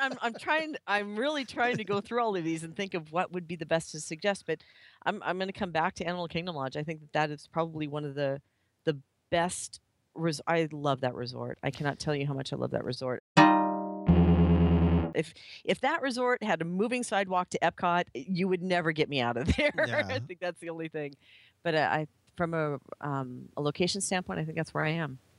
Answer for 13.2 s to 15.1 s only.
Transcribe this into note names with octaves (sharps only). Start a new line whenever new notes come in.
G3 D#4 F4
E2 F3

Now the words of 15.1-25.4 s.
If if that resort had a moving sidewalk to Epcot, you would never get me out of there. Yeah. I think that's the only thing. But uh, I, from a um, a location standpoint, I think that's where I am.